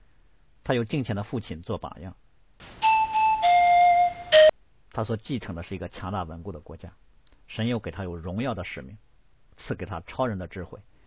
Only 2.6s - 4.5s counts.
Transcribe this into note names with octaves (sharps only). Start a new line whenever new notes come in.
A5
A5
F5
D#5